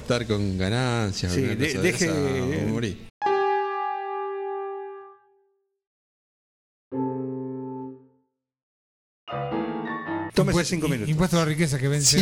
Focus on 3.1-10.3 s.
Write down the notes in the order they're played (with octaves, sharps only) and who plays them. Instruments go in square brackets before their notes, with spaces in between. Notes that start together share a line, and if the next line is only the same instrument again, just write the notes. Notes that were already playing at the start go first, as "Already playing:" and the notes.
[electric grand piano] G4 G#5
[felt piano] C3 C4 G#4 A4
[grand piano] C#2 B4 D5 F5 D#6 F7
D#3 E3 A3 A#3 G#4
C#6 A6 A#6
G2 E3 D#4